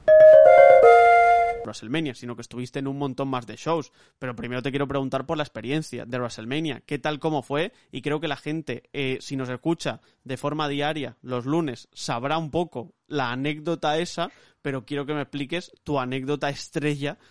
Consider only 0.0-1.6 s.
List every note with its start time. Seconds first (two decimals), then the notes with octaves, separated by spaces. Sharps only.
0.08 D#5
0.20 D#5
0.33 C#5
0.45 C5 F5
0.58 C#5
0.70 C5
0.83 A#4 F5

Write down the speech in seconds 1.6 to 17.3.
WrestleMania, sino que estuviste en un montón más de shows. Pero primero te quiero preguntar por la experiencia de WrestleMania. ¿Qué tal, cómo fue? Y creo que la gente, eh, si nos escucha de forma diaria los lunes, sabrá un poco la anécdota esa, pero quiero que me expliques tu anécdota estrella